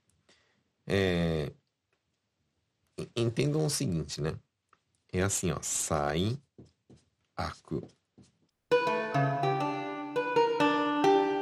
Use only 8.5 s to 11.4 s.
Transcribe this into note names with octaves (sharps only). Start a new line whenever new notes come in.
B4
A3
C#3
G4
D4
B4
A#4
D4
G4